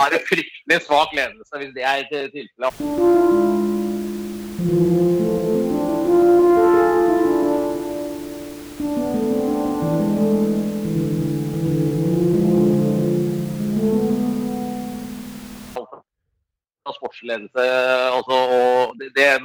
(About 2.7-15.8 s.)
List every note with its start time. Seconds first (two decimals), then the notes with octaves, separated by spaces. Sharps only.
2.80 D4
2.98 F4
3.15 E4
3.32 G#3
4.59 F3
4.69 E3
4.85 F3
5.20 A3
5.37 A3
5.55 C4
5.71 D4
5.88 E4
6.05 F4
6.22 F4
6.39 F4
6.57 A4
6.74 G#4
6.91 F4
7.08 E4
7.25 D4
7.42 D4
8.80 D4
8.97 B3
9.14 A3
9.31 C4
9.48 D4
9.66 D4
9.82 E3
10.00 G#3
10.17 A3
10.85 E3
10.95 D3
11.05 E3
11.19 D3
11.53 E3
11.66 D3
11.70 E3
11.87 E3
12.05 F3
12.21 E3
12.33 G#3
12.39 F3
12.56 D3
12.73 D3
12.91 F3
13.59 G#3
13.76 A3
13.93 B3
14.10 B3